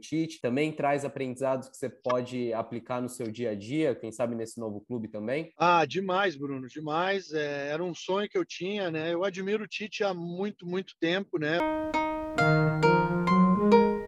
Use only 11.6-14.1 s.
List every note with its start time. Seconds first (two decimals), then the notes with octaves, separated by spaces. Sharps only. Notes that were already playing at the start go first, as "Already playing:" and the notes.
Already playing: D#4
11.94 D#4
12.38 D#3 F5
12.82 F3 A#4
13.27 F#3 C6
13.56 G#3
13.72 A#4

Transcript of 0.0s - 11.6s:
Tite. Também traz aprendizados que você pode aplicar no seu dia a dia, quem sabe nesse novo clube também? Ah, demais, Bruno, demais. É, era um sonho que eu tinha, né? Eu admiro o Tite há muito, muito tempo, né?